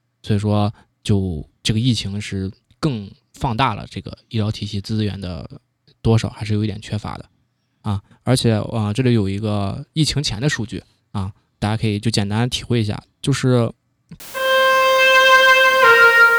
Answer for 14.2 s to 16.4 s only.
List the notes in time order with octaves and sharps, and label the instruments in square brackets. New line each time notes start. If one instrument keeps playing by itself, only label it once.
[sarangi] C5
A#4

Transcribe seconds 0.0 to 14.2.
所以说就这个疫情是更放大了这个医疗体系资源的多少还是有一点缺乏的啊，而且啊、这里有一个疫情前的数据啊，大家可以就简单体会一下，就是